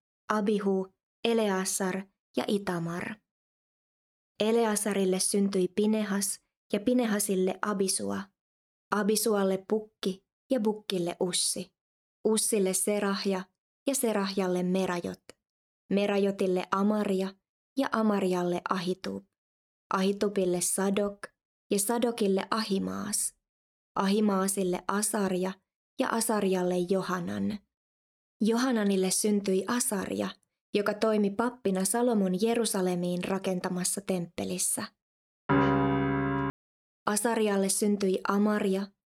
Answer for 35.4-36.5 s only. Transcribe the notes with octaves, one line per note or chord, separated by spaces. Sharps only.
C#2 C#3 G3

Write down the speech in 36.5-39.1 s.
Asarialle syntyi Amaria